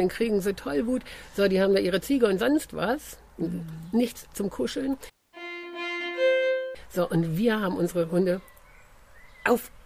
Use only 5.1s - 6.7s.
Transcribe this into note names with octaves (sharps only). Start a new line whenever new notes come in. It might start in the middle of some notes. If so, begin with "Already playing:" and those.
F4
F4
C5